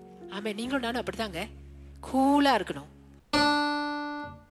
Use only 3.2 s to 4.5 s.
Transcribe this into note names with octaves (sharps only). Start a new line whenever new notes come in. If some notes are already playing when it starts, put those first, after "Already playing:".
D4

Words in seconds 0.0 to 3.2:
ஆமா நீங்களும் நானும் அப்படித்தாங்க. கூலா இருக்கணும்.